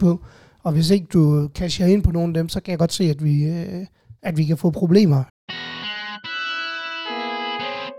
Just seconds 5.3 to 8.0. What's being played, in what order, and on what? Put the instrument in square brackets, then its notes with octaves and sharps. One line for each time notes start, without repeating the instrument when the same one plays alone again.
[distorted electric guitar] E2 F#4 [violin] A#6
[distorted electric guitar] G#3 [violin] F#6
[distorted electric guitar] E4 [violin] E6 F#6
[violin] A#3 B3 [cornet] G#4
[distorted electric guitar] B3 C4 [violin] C5 C#5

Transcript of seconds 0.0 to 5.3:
på, og hvis ikke du casher ind på nogle af dem, så kan jeg godt se, at vi, øh, at vi kan få problemer.